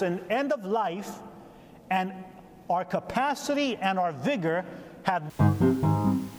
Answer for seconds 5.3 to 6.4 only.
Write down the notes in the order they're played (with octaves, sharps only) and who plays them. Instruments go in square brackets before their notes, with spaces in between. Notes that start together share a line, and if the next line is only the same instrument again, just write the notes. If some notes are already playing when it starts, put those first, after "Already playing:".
[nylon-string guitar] G#2 [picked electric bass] D3
[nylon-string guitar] C3 [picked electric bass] F3 C4
[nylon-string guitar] G#2 [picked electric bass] D#3
[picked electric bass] G3 C4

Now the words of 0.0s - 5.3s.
an end of life, and our capacity and our vigor have